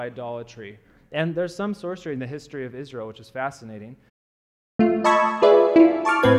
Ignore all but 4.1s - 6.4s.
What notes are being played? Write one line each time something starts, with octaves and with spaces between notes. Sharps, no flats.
A3 F4
D#5 A5 B5 C#6 E6 G#6
F4 G#4 B4 D5 E5
E4 F4
A5 C#6 D6 F6
A2 C4 B4 G#6